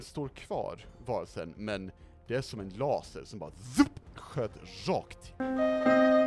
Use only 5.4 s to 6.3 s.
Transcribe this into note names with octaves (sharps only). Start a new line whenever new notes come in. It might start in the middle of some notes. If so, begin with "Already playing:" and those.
Already playing: C4
D#5
C4 D#5